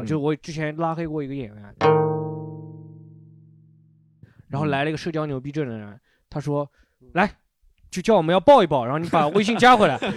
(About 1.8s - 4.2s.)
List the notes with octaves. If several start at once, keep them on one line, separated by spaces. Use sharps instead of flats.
A2 D#3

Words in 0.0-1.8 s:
就是我之前拉黑过一个演员，